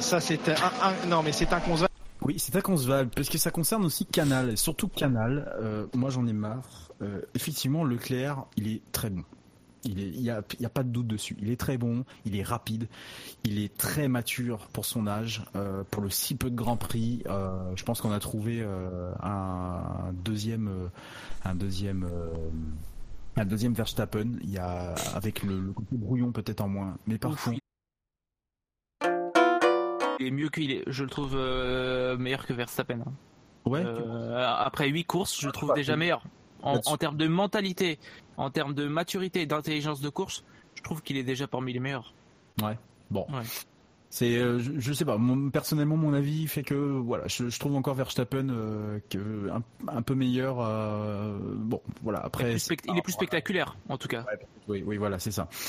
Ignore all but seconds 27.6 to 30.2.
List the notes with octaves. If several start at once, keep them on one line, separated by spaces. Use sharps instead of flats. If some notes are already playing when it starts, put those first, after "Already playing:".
F3 D4
B3 E4 F4
F#3 F4 B4 D5
B3 C#4 D#4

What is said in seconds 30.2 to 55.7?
il est mieux qu'il est. Je le trouve euh, meilleur que Verstappen. hein. Ouais, Euh, après huit courses, je le trouve pas, déjà meilleur. En, termes de mentalité, en termes de maturité, d'intelligence de course, je trouve qu'il est déjà parmi les meilleurs. Ouais. Bon. Ouais. C'est, euh, je, je sais pas. Mon, personnellement, mon avis fait que voilà, je, je trouve encore Verstappen euh, que un, un peu meilleur. euh, bon, voilà. Il est Après, plus, c'est- spect- il est plus spectaculaire, en tout cas. oui, oui, voilà, c'est ça.